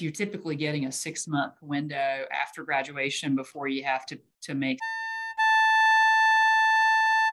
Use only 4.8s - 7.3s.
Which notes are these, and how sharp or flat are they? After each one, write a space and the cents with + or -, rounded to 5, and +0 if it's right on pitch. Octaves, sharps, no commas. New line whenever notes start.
A5 +35
A5 +5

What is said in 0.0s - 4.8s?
You're typically getting a six month window after graduation before you have to to make